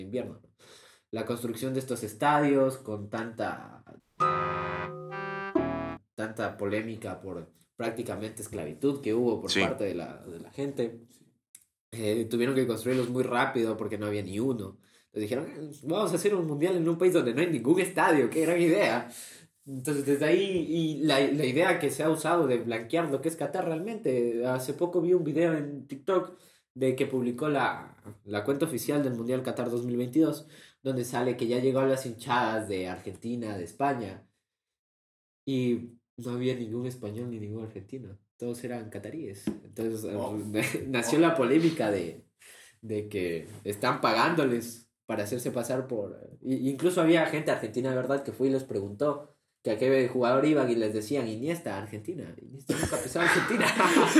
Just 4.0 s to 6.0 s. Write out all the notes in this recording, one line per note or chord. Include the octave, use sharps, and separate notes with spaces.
F2 G#2 D#3 F#4 B4 C5 D#6 E6
G3 G4
E1 E3 C#4 E4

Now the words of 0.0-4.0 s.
invierno. La construcción de estos estadios con tanta,